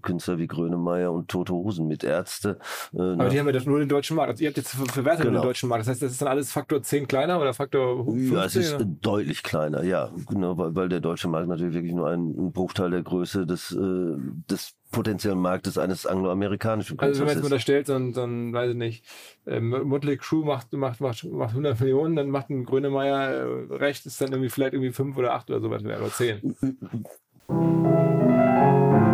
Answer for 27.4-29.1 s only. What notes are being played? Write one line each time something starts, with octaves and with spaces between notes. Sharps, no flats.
C3 E3 G3
C#3 E3 G3 E5
B2 G3 D#5
E5
F5
G5
C#3 F#3 G#5
A2 F3